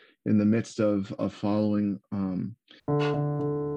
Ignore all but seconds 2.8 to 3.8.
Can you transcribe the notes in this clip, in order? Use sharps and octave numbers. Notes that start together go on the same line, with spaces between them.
D3
D3
D3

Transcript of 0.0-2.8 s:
in the midst of of following um,